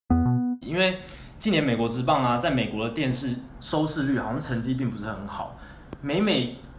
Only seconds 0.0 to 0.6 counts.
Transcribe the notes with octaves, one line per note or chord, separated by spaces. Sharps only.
E2 B3
B2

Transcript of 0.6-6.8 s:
因为今年美国职棒啊，在美国的电视收视率好像成绩并不是很好。每每